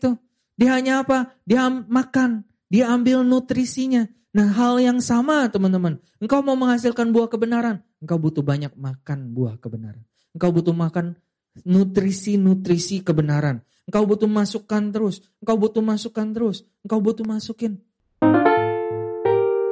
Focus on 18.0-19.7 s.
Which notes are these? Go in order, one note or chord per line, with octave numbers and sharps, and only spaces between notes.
A2 C4 D#4
D4 F4
F4 A4
A2
A2
A2 G4 A#4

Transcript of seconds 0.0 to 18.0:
itu. Dia hanya apa? Dia makan, dia ambil nutrisinya. Nah hal yang sama teman-teman. Engkau mau menghasilkan buah kebenaran. Engkau butuh banyak makan buah kebenaran. Engkau butuh makan nutrisi-nutrisi kebenaran. Engkau butuh masukkan terus. Engkau butuh masukkan terus. Engkau butuh masukin